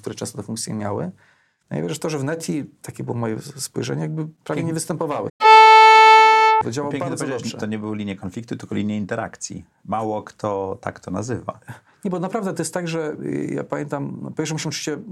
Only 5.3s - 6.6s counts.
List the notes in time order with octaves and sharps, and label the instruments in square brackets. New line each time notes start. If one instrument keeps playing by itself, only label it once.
[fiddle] A4